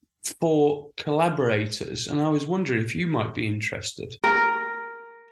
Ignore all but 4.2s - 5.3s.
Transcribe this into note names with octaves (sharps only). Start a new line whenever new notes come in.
A#4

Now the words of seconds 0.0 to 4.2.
for collaborators, and I was wondering if you might be interested.